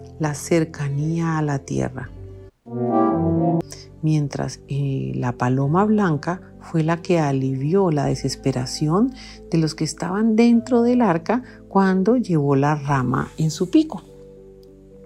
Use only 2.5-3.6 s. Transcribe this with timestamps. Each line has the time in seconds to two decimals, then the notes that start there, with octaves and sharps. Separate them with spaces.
2.67 B2 A#3
2.88 G#3 C#4 E4 G4
3.09 F#2 E3
3.29 C#3 F3 A#3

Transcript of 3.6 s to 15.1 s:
mientras eh, la paloma blanca fue la que alivió la desesperación de los que estaban dentro del arca cuando llevó la rama en su pico.